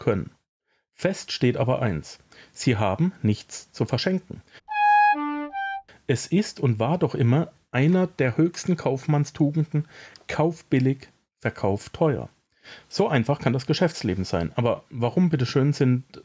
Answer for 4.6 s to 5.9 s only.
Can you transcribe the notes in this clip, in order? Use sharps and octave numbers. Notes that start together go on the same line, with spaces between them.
G#5
D4
G5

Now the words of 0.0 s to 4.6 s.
können. Fest steht aber eins. Sie haben nichts zu verschenken.